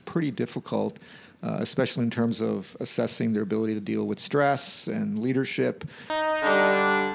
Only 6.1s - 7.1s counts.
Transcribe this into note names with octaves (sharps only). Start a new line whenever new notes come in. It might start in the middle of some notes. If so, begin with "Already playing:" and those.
Already playing: D#4
D3 G3 D4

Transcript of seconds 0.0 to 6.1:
pretty difficult, uh, especially in terms of assessing their ability to deal with stress and leadership.